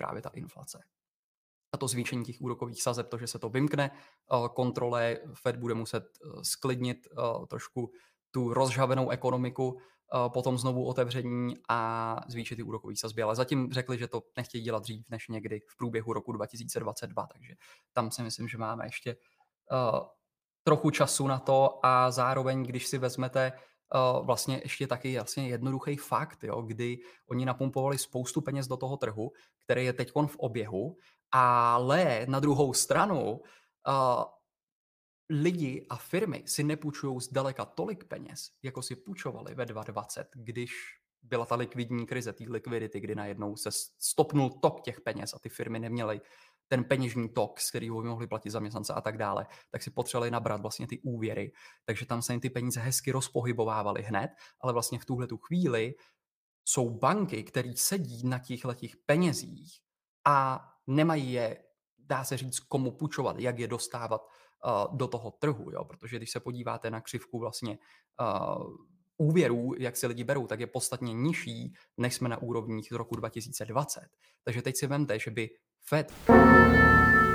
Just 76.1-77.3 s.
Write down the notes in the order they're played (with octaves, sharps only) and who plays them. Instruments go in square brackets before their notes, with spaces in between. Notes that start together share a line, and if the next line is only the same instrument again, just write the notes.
[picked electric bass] D#1 A1 [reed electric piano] A#3 C4 F#4 [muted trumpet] A4